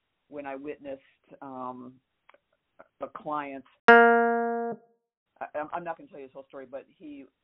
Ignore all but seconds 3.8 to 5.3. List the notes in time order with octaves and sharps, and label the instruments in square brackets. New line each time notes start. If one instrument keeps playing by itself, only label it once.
[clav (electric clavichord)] A#3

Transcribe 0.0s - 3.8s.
when I witnessed um, a client.